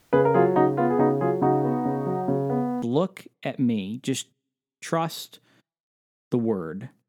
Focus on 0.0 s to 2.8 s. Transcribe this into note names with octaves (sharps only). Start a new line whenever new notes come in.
C#3 G#4 B4
A#4
F#3 F4 G#4
C#3 D#4 F#4
B3 F4
G#4
C#3 D#4 F#4
F#3 F4 G#4
C#3 D#4 F#4
B3
C#3
F#3
C#3
B3